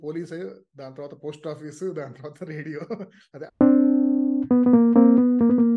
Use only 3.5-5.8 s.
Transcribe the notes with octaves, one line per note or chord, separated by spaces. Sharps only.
C4 D4
B3
B3
A#3
A#3 C4
B3
A#3
B3
A#3